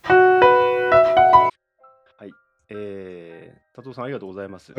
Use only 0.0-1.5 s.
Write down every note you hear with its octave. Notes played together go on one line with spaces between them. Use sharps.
F#4
B4
E5
F#5
B5